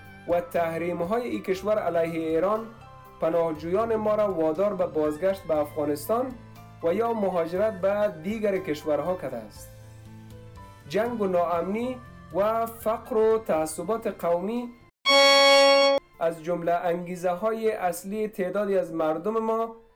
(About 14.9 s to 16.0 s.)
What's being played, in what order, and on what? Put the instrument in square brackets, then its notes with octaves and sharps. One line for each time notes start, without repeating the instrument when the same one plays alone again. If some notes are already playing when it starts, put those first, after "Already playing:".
[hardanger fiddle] C#4 C#6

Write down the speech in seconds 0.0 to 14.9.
و تحریم های ای کشور علیه ایران پناهجویان ما را وادار به بازگشت به افغانستان و یا مهاجرت به دیگر کشورها کرده است. جنگ و ناامنی و فقر و تعصبات قومی